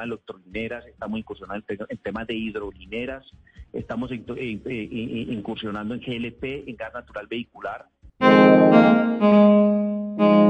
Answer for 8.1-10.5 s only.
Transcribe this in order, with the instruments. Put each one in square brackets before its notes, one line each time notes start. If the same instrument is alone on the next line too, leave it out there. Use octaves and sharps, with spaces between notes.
[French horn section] F2 D#3 G#3 [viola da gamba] C4
[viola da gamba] A#3
G#3
[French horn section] F3 D#4 [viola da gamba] G#3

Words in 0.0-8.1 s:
de electrolineras, estamos incursionando en el tema de hidrolineras, estamos eh, eh, incursionando en GLP, en gas natural vehicular.